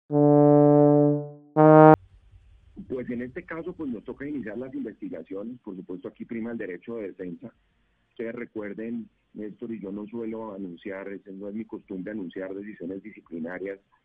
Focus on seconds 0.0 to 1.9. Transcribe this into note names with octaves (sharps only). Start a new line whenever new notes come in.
D3
D#3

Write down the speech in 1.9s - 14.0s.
Pues en este caso, pues nos toca iniciar las investigaciones, por supuesto aquí prima el derecho de defensa. Ustedes recuerden Néstor, y yo no suelo anunciar, no es mi costumbre anunciar decisiones disciplinarias